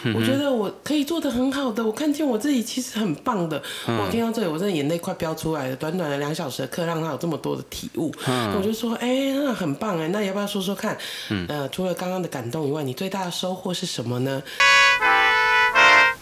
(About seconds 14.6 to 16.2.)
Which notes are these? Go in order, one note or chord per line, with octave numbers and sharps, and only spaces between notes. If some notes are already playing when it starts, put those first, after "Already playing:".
Already playing: B4 C#5
C4 E4 G4 A4 B4
A3 D4 F4 A#4 C5